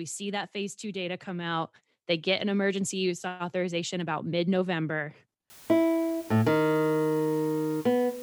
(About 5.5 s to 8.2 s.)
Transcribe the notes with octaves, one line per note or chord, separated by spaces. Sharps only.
E4
A2
D#3
B3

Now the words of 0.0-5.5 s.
We see that phase two data come out. They get an emergency use authorization about mid November.